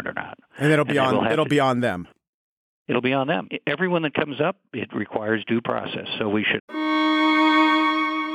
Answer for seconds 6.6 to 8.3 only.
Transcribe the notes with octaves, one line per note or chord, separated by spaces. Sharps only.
D#4 C#6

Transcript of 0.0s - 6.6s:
it or not. And it'll be and on it'll to, be on them it'll be on them. Everyone that comes up, it requires due process. So we should